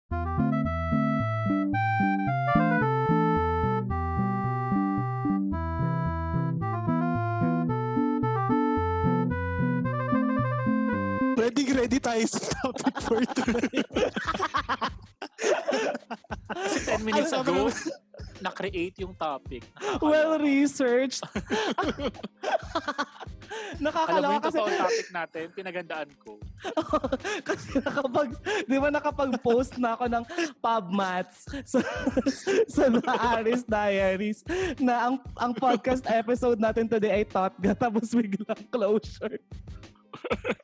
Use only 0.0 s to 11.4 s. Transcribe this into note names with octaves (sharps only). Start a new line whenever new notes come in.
E2 F4
G4
D3 A3 C4 F4
E5
E2 E5
D3 A3 C4
A2
G3 D4
A2 G5
G3 D4
G5
C3 F5
D5
E3 A3 D4 C5
B4
C3 A4
E3 A3 D4
E2
B2 G3
E2 G4
B2 G3
B2
G3 D4
B2
G3 D4
E2 E4
C3 E3
E2
C3 E3
A2 G4
F4
E3 B3 E4
F4
A2
E3 B3
B2 A4
B3 D4
B2 A4
G4
B3 D4 A4
F2
C3 F3 B3
F2 B4
C3 F3 B3
B2 C5
D5
C5
D5
A3 C4 C5
D5
C5
D5
B2
C5
D5
C5
A3 C4
B4
G2 C5
C4